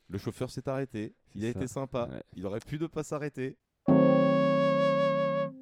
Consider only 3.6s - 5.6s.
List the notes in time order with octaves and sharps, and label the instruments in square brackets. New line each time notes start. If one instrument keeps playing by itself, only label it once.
[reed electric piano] D#3 F#3 A3 [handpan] C4 [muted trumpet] C#5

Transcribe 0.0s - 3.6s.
Le chauffeur s'est arrêté. Il a ça. été sympa. Ouais. Il aurait pu ne pas s'arrêter.